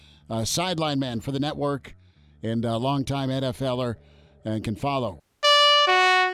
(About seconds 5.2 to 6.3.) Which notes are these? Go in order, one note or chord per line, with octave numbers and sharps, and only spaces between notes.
D5
F#4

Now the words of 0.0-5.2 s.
uh, sideline man for the network, and uh, longtime NFLer, and can follow.